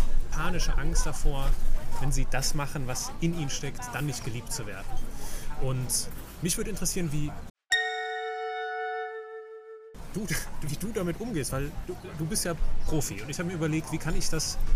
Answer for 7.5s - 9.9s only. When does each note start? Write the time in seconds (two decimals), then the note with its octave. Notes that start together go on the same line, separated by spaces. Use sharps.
7.72 A4 F#5 A#6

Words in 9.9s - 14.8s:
du, wie du damit umgehst, weil du, du bist ja Profi und ich habe mir überlegt, wie kann ich das